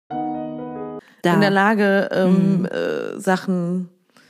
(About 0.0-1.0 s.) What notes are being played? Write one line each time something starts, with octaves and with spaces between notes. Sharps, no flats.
D#3 B3 D#4 F#5
D#5
B4
G#4